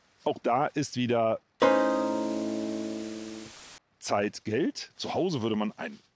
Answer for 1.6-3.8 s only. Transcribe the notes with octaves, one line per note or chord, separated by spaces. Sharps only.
A2 C#4 D#4 B4 C5